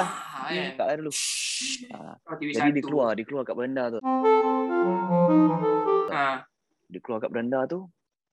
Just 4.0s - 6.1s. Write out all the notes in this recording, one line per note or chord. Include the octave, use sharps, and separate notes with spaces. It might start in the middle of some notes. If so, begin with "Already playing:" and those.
C4
A4
C4
F4
F#3
F3
D#4
E3
A4
G4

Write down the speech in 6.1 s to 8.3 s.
Ah, dia keluar kat beranda tu